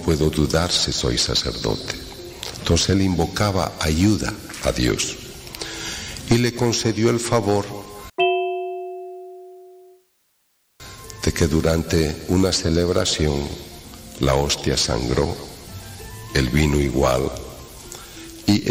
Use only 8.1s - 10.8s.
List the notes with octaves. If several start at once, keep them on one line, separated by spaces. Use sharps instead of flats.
F#4 F5 E7 G7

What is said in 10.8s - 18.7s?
de que durante una celebración la hostia sangró, el vino igual, y